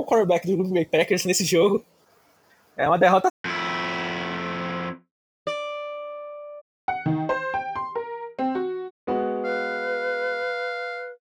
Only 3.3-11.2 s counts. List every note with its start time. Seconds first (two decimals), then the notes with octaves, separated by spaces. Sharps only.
3.45 F2 E4
5.47 D5
6.88 F#5
7.06 D#3
7.29 C5
7.54 G5
7.76 C6
7.95 A#4
8.39 C4
8.55 F#4
9.07 G#3 B3 F#4
9.45 B4 F5